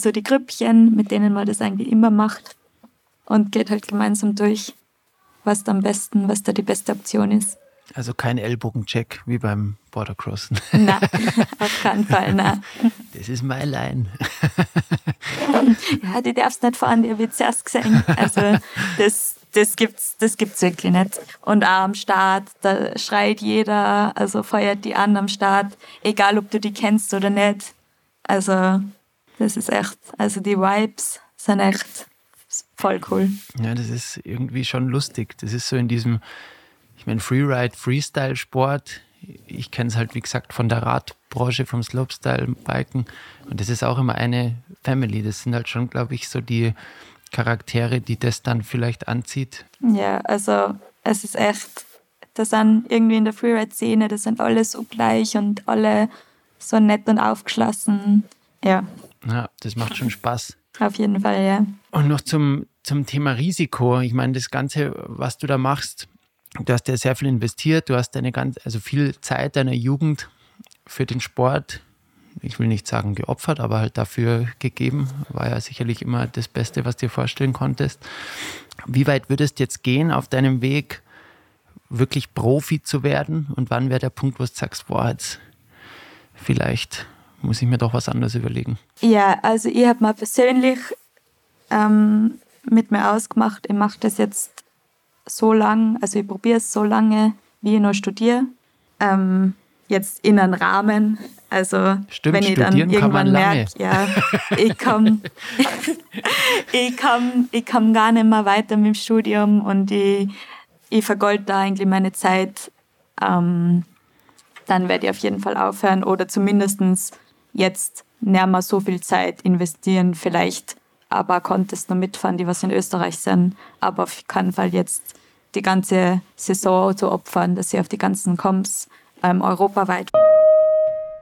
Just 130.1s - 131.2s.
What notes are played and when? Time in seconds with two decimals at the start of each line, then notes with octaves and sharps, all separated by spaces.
130.14 D#5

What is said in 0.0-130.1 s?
so die Grüppchen, mit denen man das eigentlich immer macht und geht halt gemeinsam durch was am besten, was da die beste Option ist. Also kein Ellbogencheck wie beim Bordercrossen. Nein, auf keinen Fall, nein. Das ist mein Line. Ja, die darfst nicht fahren, die habe ich zuerst gesehen. Also das, das gibt's, das gibt's wirklich nicht. Und auch am Start, da schreit jeder, also feuert die an am Start, egal ob du die kennst oder nicht. Also das ist echt, also die Vibes sind echt voll cool. Ja, das ist irgendwie schon lustig. Das ist so in diesem, ich meine, Freeride, Freestyle-Sport. Ich kenne es halt, wie gesagt, von der Radbranche, vom Slopestyle-Biken. Und das ist auch immer eine Family. Das sind halt schon, glaube ich, so die Charaktere, die das dann vielleicht anzieht. Ja, also es ist echt, das sind irgendwie in der Freeride-Szene, das sind alle so gleich und alle so nett und aufgeschlossen. Ja. Ja, das macht schon Spaß. Auf jeden Fall, ja. Und noch zum, zum Thema Risiko. Ich meine, das Ganze, was du da machst, du hast ja sehr viel investiert, du hast deine ganz, also viel Zeit deiner Jugend für den Sport, ich will nicht sagen geopfert, aber halt dafür gegeben. War ja sicherlich immer das Beste, was du dir vorstellen konntest. Wie weit würdest du jetzt gehen auf deinem Weg, wirklich Profi zu werden? Und wann wäre der Punkt, wo du sagst, boah, jetzt vielleicht muss ich mir doch was anderes überlegen? Ja, also ich habe mal persönlich ähm, mit mir ausgemacht, ich mache das jetzt so lang, also ich probiere es so lange, wie ich noch studiere. Ähm, jetzt in einem Rahmen. Also Stimmt, wenn ich dann irgendwann merke, ja, ich komme ich komm, ich komm gar nicht mehr weiter mit dem Studium und ich, ich vergolde da eigentlich meine Zeit, ähm, dann werde ich auf jeden Fall aufhören oder zumindest jetzt nicht mehr so viel Zeit investieren, vielleicht aber Contest noch mitfahren, die was in Österreich sind, aber auf keinen Fall jetzt die ganze Saison zu opfern, dass ich auf die ganzen Comps ähm, europaweit